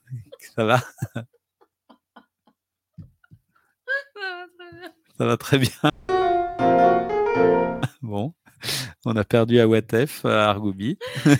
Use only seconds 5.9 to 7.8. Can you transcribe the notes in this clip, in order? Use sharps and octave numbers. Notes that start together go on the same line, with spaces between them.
F#4
F4
C3 F3 A#3 F4
F4
F#4
G#4
A#4
C3 F3 A#3 A4
A#4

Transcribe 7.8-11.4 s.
Bon, on a perdu à Watef, à Argoubi.